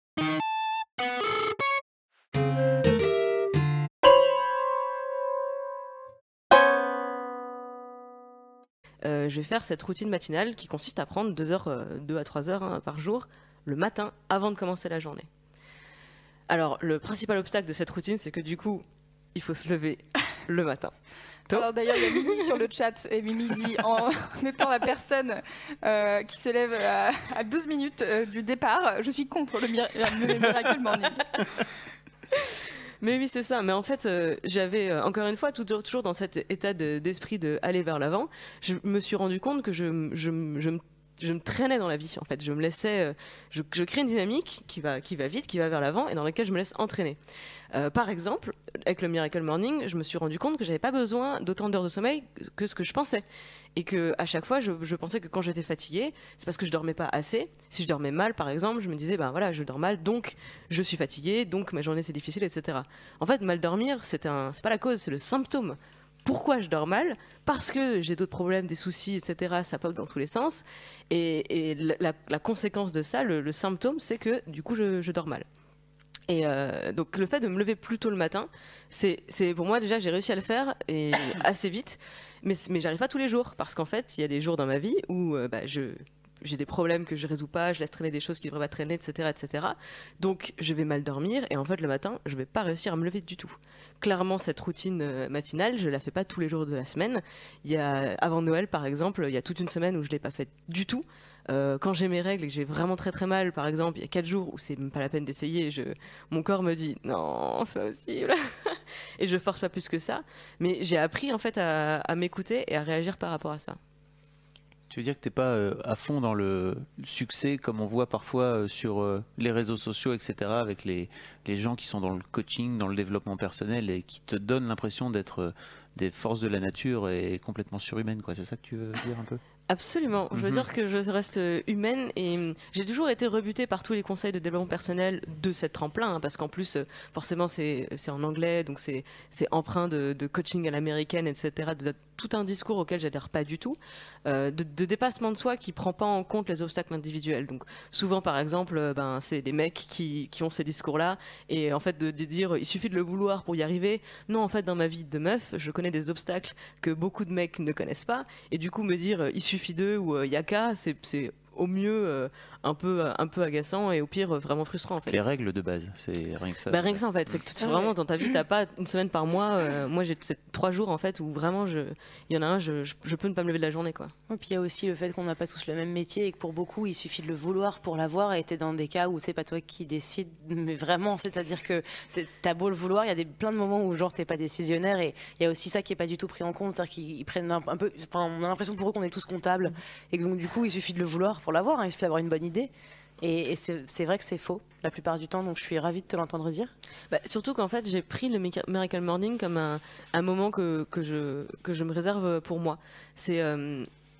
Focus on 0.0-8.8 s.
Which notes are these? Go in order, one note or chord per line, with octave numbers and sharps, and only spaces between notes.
D#3 D#4
A5
B4 F#5
G#4 A4
C#5
C#3 C4 G#4
C5
A3 A4 A#4
G4 A#4 E5
D3 F4
C5 C#5 B5 F7 F#7
B3 C#4 C5 C#5 G#5